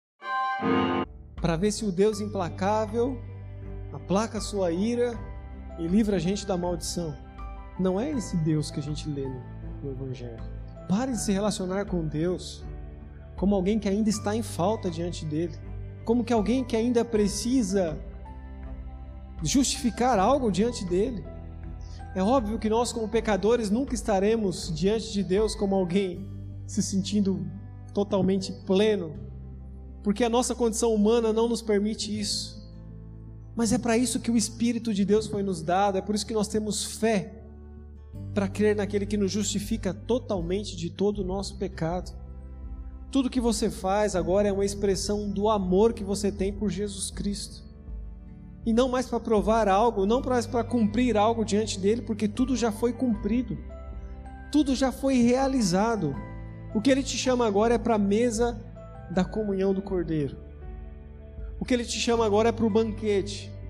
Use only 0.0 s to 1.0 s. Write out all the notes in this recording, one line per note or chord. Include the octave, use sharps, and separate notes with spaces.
D5 G5 C6
F2 G#2 D#3 F3 G#3 B3